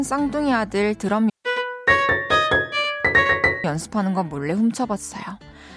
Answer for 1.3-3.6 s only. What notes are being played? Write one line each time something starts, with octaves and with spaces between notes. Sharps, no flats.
B4
C#5 A#6
A6
D#5 G#6
G#6
D5
B6
C#5 A#6
A#6
B6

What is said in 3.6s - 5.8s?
연습하는 거 몰래 훔쳐봤어요.